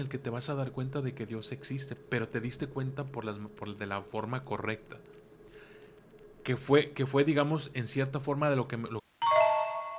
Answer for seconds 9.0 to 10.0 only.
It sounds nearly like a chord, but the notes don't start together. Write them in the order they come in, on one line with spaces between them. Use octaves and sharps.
A#5 C#6 D#5 E5 A5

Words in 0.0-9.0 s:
el que te vas a dar cuenta de que Dios existe, pero te diste cuenta por, las, por de la forma correcta. Que fue, que fue, digamos, en cierta forma de lo que, lo